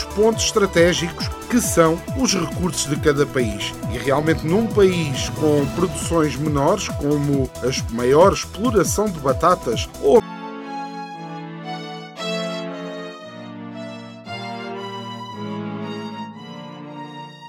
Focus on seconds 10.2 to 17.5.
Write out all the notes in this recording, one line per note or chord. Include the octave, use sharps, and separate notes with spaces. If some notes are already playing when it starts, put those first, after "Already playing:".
Already playing: F3 A3 C#4 A5
G#5
E3 A3 D4
F#5
F3 A3 C#4 E5
D#5
A#2 F#3 A#3 D4
E5
A#2 G3 A#3 F5
B5
A2 E3 G#3 C#4
A#5
D3 F3 A#3 B5
A#5